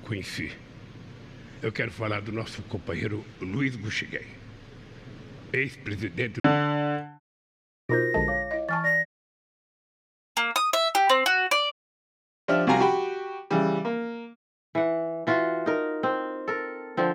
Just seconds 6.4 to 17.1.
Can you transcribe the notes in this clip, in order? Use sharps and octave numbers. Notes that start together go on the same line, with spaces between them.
D3
B2 D#4 F4 F#4 A#4 C5 G6 A#6
A#1 D3 G#3 A5
C#5 F5 D6
E4 D#5
E3 G#5 A5 C#6 F6 A6
D5 A#6
A#3
D#6
E5
G4
C4
F#4
D5
F3 D4 G4 E5 F6
C2 F#4 F5 G#5 A#5
F#4 G4 G5 B5
C#3 E3 G3
A#3
E3 F#5
E3 F4 F#4 F#5
D#4 A#4
C4
A4 A#4
D3 F3 C4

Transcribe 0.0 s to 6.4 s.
conheci eu quero falar do nosso companheiro Luiz Buxiguem, ex-presidente